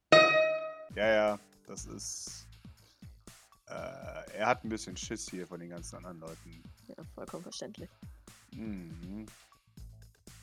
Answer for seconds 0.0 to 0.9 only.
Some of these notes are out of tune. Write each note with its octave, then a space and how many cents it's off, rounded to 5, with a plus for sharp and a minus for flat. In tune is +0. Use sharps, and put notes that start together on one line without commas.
D#5 +25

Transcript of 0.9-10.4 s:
Ja, ja, das ist. Äh, er hat ein bisschen Schiss hier von den ganzen anderen Leuten. Ja, vollkommen verständlich. Mhm.